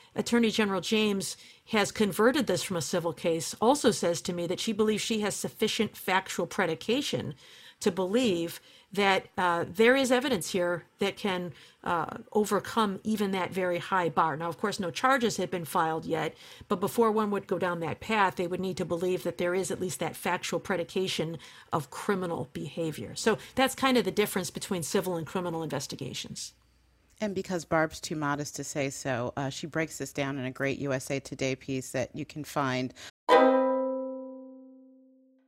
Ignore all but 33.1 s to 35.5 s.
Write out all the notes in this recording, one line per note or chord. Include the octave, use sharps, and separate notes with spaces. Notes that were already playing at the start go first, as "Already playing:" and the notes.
C4 B4 D#5 B5